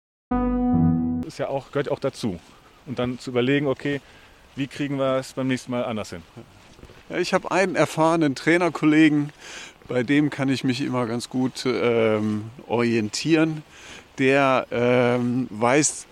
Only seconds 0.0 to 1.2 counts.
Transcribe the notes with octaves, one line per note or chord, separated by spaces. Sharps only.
G1 B3
F#2 E3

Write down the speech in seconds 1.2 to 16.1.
ist ja auch, gehört auch dazu. Und dann zu überlegen, okay, wie kriegen wir es beim nächsten Mal anders hin? Ja, ich habe einen erfahrenen Trainerkollegen, bei dem kann ich mich immer ganz gut ähm, orientieren. Der ähm, weiß